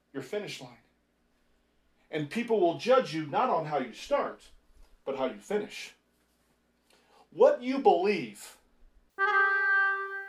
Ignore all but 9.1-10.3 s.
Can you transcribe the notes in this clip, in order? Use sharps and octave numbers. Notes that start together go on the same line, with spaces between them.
G4
G#4
G4